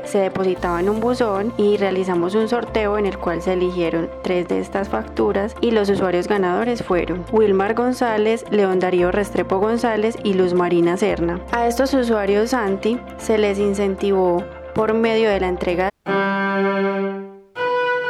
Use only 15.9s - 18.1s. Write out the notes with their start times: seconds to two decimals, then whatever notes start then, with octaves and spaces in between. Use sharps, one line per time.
16.06 G3
17.56 B4